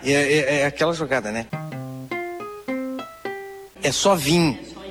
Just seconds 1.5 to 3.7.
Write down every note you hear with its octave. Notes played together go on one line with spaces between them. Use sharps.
D#3
C3
F4
G#4
C4
E5
G4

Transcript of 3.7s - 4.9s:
É só vir.